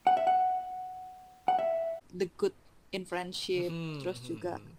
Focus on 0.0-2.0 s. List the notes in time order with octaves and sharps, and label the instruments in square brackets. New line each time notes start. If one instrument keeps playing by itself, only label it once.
[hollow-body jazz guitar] F#5
E5
F#5
F#5
E5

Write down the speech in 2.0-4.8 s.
the good in friendship, Hmm, terus hmm, juga hmm,